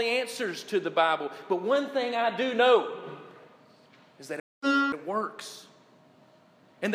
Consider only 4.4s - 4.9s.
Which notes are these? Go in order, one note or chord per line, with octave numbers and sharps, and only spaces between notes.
C#4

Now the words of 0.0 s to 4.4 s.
the answers to the Bible. But one thing I do know is that